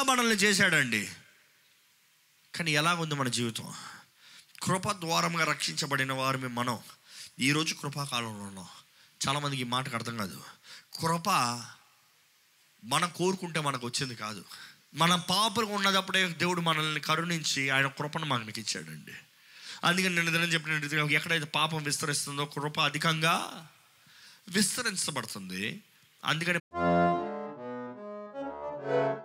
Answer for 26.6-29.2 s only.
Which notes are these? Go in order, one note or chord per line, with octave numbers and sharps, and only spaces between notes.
F2 F4
D3 G#3
B2
G#3
D2 C#4
D4
C#3 F#3 A3
B4